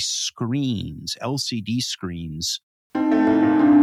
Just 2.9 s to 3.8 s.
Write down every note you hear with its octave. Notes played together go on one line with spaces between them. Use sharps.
C4 D#4
A3
C2 D#4
A#2
C4 D4